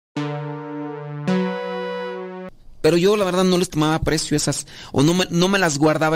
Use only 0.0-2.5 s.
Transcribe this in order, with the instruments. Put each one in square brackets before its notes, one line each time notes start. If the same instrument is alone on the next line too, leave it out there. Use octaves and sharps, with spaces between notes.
[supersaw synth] D3 [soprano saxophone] A#4
[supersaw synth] F#3 [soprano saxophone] B4